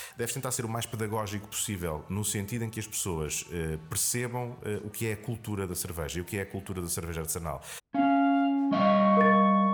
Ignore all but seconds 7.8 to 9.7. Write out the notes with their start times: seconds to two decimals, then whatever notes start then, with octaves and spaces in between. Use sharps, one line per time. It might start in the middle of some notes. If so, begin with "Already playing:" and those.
7.94 C#4 F5
8.71 G3 D#5 F5 C#6
9.17 A#4 A6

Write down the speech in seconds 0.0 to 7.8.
deves tentar ser o mais pedagógico possível, no sentido em que as pessoas uh, percebam uh, o que é a cultura da cerveja e o que é a cultura da cerveja artesanal.